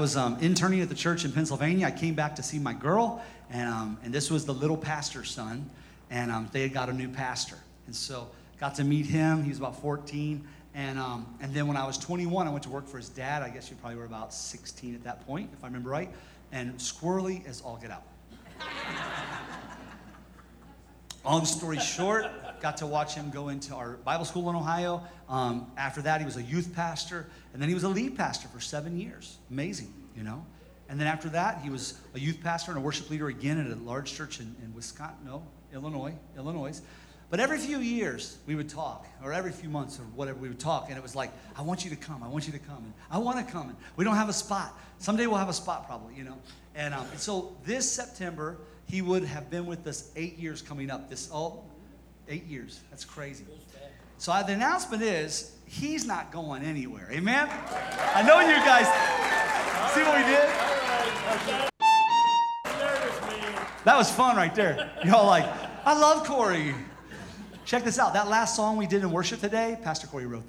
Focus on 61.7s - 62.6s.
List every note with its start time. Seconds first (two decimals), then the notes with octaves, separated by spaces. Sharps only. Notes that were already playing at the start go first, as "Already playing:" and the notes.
61.82 A5
62.11 A#5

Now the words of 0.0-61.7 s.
was um, interning at the church in Pennsylvania. I came back to see my girl, and, um, and this was the little pastor's son, and um, they had got a new pastor. And so got to meet him. He was about 14. And, um, and then when I was 21, I went to work for his dad. I guess you probably were about 16 at that point, if I remember right. And squirrely as all get out. Long story short, got to watch him go into our Bible school in Ohio. Um, after that, he was a youth pastor, and then he was a lead pastor for seven years. Amazing, you know? And then after that, he was a youth pastor and a worship leader again at a large church in, in Wisconsin, no, Illinois, Illinois. But every few years, we would talk, or every few months, or whatever, we would talk, and it was like, I want you to come, I want you to come, and I want to come, and we don't have a spot. Someday we'll have a spot, probably, you know? And, um, and so this September, he would have been with us eight years coming up. This, all eight years. That's crazy. So the announcement is he's not going anywhere. Amen? I know you guys see what we did?